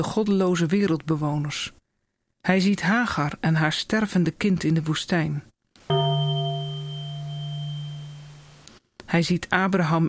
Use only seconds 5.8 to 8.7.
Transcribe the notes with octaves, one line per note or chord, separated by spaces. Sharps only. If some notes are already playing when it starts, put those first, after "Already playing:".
D3 G7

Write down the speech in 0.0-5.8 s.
goddeloze wereldbewoners. Hij ziet Hagar en haar stervende kind in de woestijn.